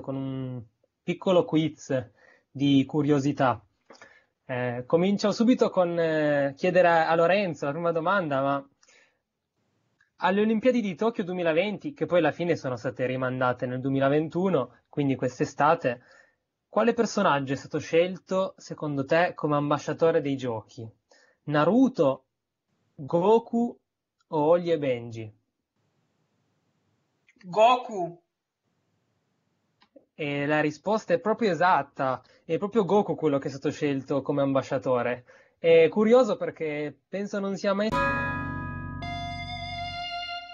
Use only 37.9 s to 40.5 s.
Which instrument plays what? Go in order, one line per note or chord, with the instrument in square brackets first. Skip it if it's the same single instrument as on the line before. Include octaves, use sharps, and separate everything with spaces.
[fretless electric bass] F#1 E2 [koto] C#4 B4 D#5 [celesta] B5 D#6 G#6
[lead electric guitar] F5